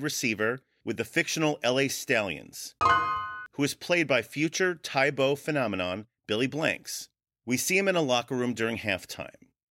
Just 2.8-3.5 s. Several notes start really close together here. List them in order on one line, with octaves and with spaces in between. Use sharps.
D#6 C6 F#6